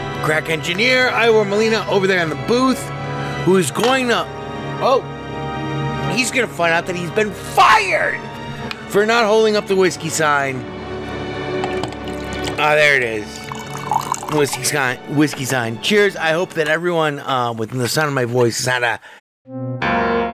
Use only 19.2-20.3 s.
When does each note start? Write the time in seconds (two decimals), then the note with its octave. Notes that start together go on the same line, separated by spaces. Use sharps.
19.47 B2 C4
19.82 C#2 F#2 A#3 A#4 C5 F5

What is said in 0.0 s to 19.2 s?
Crack engineer Ivor Molina over there in the booth, who is going to. Oh, he's going to find out that he's been fired for not holding up the whiskey sign. Ah, there it is. Whiskey sign. Whiskey sign. Cheers. I hope that everyone uh, within the sound of my voice has had a